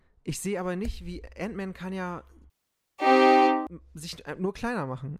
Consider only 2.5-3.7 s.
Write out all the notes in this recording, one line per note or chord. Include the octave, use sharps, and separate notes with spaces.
C4 D#4 G4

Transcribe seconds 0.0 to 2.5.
Ich sehe aber nicht, wie Ant-Man kann ja